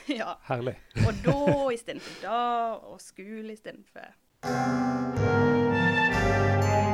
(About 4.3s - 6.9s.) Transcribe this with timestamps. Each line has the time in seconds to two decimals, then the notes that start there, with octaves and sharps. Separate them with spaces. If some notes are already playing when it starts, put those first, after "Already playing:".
4.43 E2 C3 G3
5.17 E2 G#2 D3 A#4
5.71 F3 A5
6.12 G1 G#2 C#3 G3 G4
6.62 G#3 A5